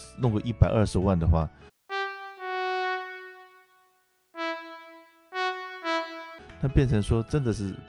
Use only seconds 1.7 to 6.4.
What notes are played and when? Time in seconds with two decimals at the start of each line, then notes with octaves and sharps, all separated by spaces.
1.90 G4
2.40 F#4
4.37 E4
5.34 F#4
5.84 E4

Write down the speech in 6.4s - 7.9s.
那变成说真的是，